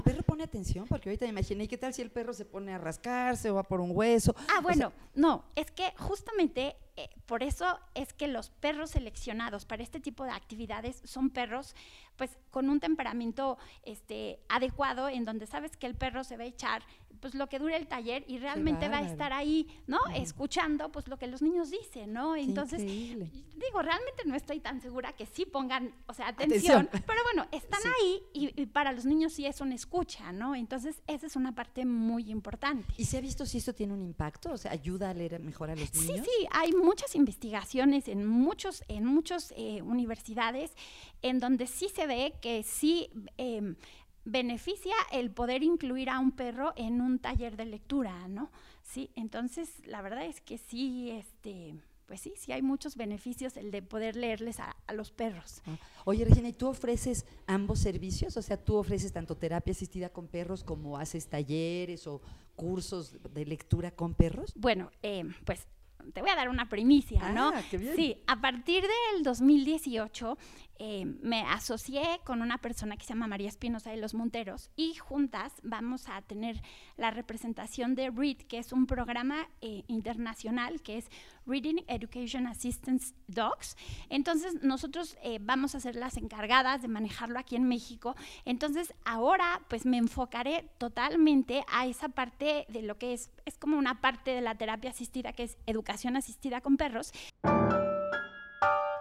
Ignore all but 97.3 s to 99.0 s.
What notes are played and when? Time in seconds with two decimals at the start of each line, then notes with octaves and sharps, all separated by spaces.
97.44 D#1 D#2 A2 D5 A5 D6
97.70 D5 E6
98.12 F6 G#6
98.62 D5 G5 A5 D6 D#6 F6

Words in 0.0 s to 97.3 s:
el perro pone atención porque ahorita me imaginé que ¿qué tal si el perro se pone a rascarse o va por un hueso? Ah, bueno, no, es que justamente eh, por eso es que los perros seleccionados para este tipo de actividades son perros pues con un temperamento este, adecuado en donde sabes que el perro se va a echar pues lo que dure el taller y realmente va a estar ahí, ¿no? Escuchando pues lo que los niños dicen, ¿no? Entonces, digo, realmente no estoy tan segura que sí pongan, o sea, atención, pero bueno, están ahí y, para los niños sí es una escucha, ¿no? Entonces, esa es una parte muy importante. ¿Y se ha visto si esto tiene un impacto? O sea, ayuda a leer mejor a los niños? Sí, sí, hay muchas investigaciones en muchos, en muchas eh, universidades en donde sí se ve que sí em, beneficia el poder incluir a un perro en un taller de lectura, ¿no? Sí, entonces la verdad es que sí, este, pues sí, sí hay muchos beneficios el de poder leerles a, los perros. Ah. Oye, Regina, ¿y tú ofreces ambos servicios? O sea, tú ofreces tanto terapia asistida con perros como haces talleres o cursos de lectura con perros? Bueno, eh, pues te voy a dar una primicia, ¿no? Ah, qué bien. Sí, a partir del 2018 eh, me asocié con una persona que se llama María Espinosa de los Monteros y juntas vamos a tener la representación de READ, que es un programa eh, internacional que es Reading Education Assistance Docs. Entonces nosotros eh, vamos a ser las encargadas de manejarlo aquí en México. Entonces ahora pues me enfocaré totalmente a esa parte de lo que es, es como una parte de la terapia asistida que es educación asistida con perros